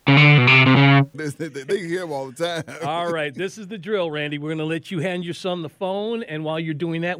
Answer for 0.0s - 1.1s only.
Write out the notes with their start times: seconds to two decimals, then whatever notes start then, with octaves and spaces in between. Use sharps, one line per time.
0.08 C#3
0.17 D3
0.38 B2
0.47 C3
0.66 C3
0.76 C#3